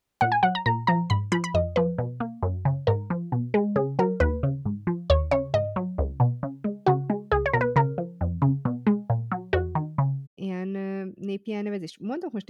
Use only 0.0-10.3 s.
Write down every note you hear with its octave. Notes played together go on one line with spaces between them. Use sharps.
A#2 F#5
G#5
F#3 F#5
A#5
A#2 A#5
F3 A#5
G#2 B5
F3 B5
B5
F2 D#5
F3 B4
B2
A#3
F#2
C#3
G#2 A#4
F3
B2
G#3
C#3 G#4
F#3 A#4
D#2 B4
C#3
G#2
F3
D#2 C#5
C#3 C#5
G#2 D#5
F#3
C#2
B2
C#3
G#3
C#3 F#4
G#3
C#2 G#4
C#5
B2 A#4
B4
C#3 A#4
F3
F2
C#3
B2
G#3
A#2
F#3
F2 F#4
D#3
C#3